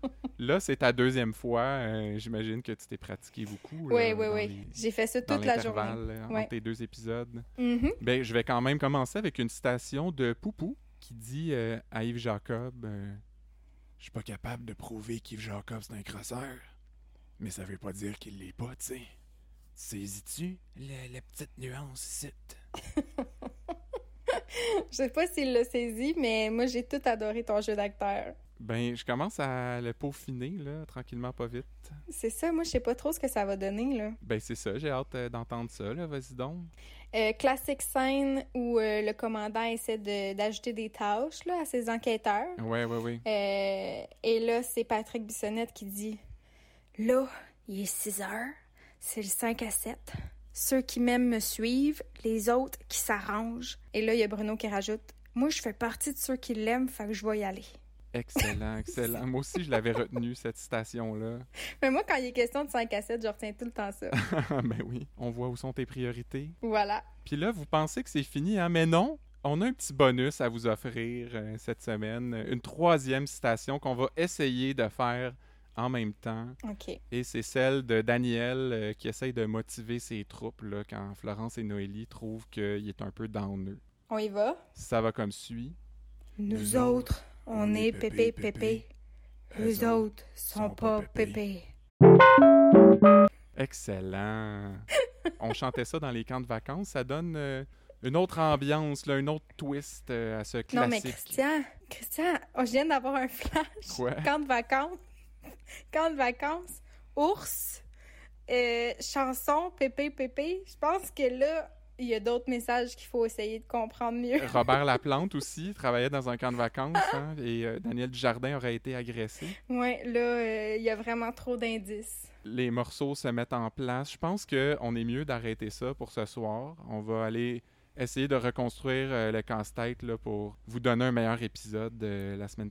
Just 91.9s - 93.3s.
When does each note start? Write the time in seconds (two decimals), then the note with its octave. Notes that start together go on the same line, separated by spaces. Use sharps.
92.01 C#3 F3 F4 G4 A4
92.19 C5 A#5 C6 F#6
92.38 C#4 E5
92.73 G3 A3 E4 G4 C#5
93.02 G#3 D5 D#6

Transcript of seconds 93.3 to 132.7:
Excellent. On chantait ça dans les camps de vacances. Ça donne euh, une autre ambiance, là, un autre twist euh, à ce classique. Non, mais Christian, Christian, oh, je viens d'avoir un flash. Quoi? Camp de vacances. Camp de vacances. Ours. euh, chanson, pépé, pépé. Je pense que là, il y a d'autres messages qu'il faut essayer de comprendre mieux. Robert Laplante aussi travaillait dans un camp de vacances hein, et euh, Daniel Dujardin aurait été agressé. Ouais, là, euh, il y a vraiment trop d'indices. Les morceaux se mettent en place. Je pense qu'on est mieux d'arrêter ça pour ce soir. On va aller essayer de reconstruire euh, le casse-tête pour vous donner un meilleur épisode euh, la semaine